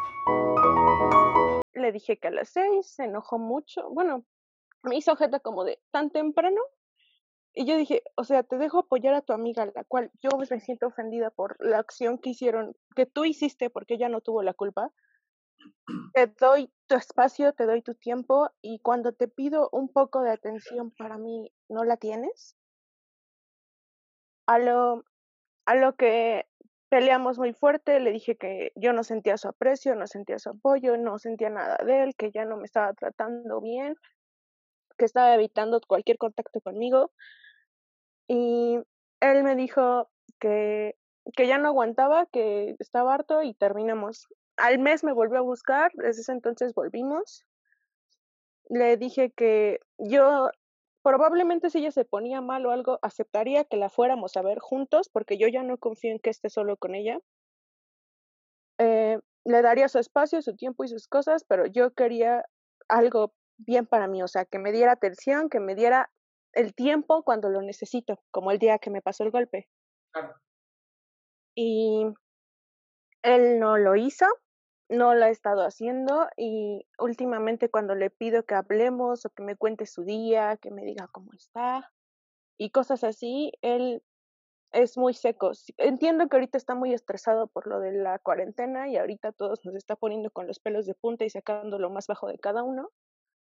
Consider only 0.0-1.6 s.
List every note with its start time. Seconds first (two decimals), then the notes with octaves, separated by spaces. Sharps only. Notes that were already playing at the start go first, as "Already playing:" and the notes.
Already playing: C#6
0.27 B2 G#3 B3 D#4 B5
0.57 D#6
0.63 E2 C#6
0.76 A#5
0.87 B5
0.99 B2 G#3 B3 D#4
1.11 C#6
1.35 E2 B5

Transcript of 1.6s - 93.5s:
Le dije que a las seis, se enojó mucho, bueno, me hizo objeto como de tan temprano, y yo dije, o sea, te dejo apoyar a tu amiga, la cual yo me siento ofendida por la acción que hicieron, que tú hiciste porque ella no tuvo la culpa. Te doy tu espacio, te doy tu tiempo y cuando te pido un poco de atención para mí, no la tienes. A lo, a lo que peleamos muy fuerte, le dije que yo no sentía su aprecio, no sentía su apoyo, no sentía nada de él, que ya no me estaba tratando bien, que estaba evitando cualquier contacto conmigo. Y él me dijo que, que ya no aguantaba, que estaba harto y terminamos. Al mes me volvió a buscar, desde ese entonces volvimos. Le dije que yo probablemente si ella se ponía mal o algo, aceptaría que la fuéramos a ver juntos, porque yo ya no confío en que esté solo con ella. Eh, le daría su espacio, su tiempo y sus cosas, pero yo quería algo bien para mí, o sea, que me diera atención, que me diera el tiempo cuando lo necesito, como el día que me pasó el golpe. Y él no lo hizo, no lo ha estado haciendo y últimamente cuando le pido que hablemos o que me cuente su día, que me diga cómo está y cosas así, él es muy seco. Entiendo que ahorita está muy estresado por lo de la cuarentena y ahorita todos nos está poniendo con los pelos de punta y sacando lo más bajo de cada uno.